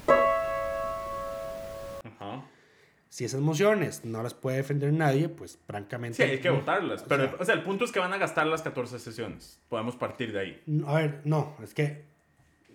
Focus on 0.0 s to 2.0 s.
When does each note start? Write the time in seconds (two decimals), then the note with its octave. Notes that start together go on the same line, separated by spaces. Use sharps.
0.08 C#5 E5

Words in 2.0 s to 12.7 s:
Ajá. Si esas mociones no las puede defender nadie, pues francamente... Sí, hay que votarlas. Pero, sea- o sea, el punto es que van a gastar las 14 sesiones. Podemos partir de ahí. A ver, no, es que...